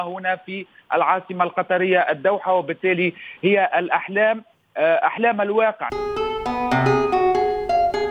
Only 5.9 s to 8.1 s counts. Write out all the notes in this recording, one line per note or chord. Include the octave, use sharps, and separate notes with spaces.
G#4
A4
B3
C3
G#4
F#4
G#4
F5
G#4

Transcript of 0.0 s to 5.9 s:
هنا في العاصمة القطرية الدوحة وبالتالي هي الأحلام آه، أحلام الواقع